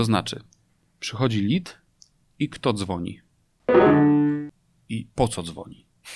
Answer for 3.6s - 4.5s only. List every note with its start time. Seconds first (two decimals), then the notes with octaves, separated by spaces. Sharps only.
3.69 B3
3.74 F#3
3.80 G#3
3.86 D3